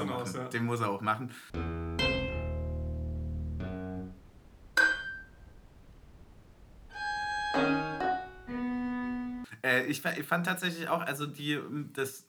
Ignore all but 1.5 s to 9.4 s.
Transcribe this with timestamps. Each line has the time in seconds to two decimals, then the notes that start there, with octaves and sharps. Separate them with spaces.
1.54 E2
1.99 F1 C#2 C5
2.28 D#1
3.60 F#2
4.77 G6
6.94 G#5 G6
7.54 D#3 C#4
8.00 F#4
8.46 B3